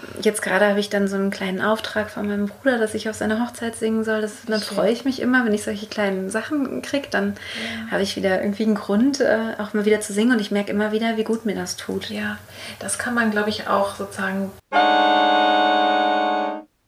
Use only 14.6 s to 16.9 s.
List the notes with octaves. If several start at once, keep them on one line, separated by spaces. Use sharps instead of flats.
G#3 A3 D4 D#4 C#5 F#5